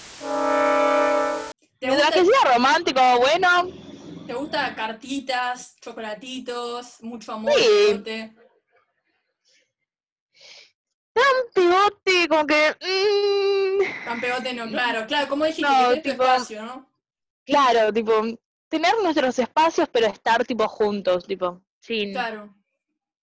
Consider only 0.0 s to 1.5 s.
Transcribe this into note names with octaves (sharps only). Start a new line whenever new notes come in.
C#4 D#4 A4 B4 D5